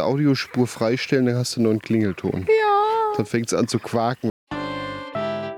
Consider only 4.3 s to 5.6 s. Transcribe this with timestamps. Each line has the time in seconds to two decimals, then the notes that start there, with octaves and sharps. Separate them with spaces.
4.51 G1 C#4 D4 C5
5.15 G#2 D3 G#3 E4 G4 E5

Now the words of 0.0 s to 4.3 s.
Audiospur freistellen, dann hast du nur einen Klingelton. Ja. Dann fängt es an zu quaken,